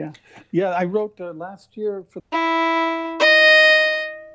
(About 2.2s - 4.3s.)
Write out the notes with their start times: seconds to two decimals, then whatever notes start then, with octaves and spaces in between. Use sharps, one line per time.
2.33 E4
3.20 D#5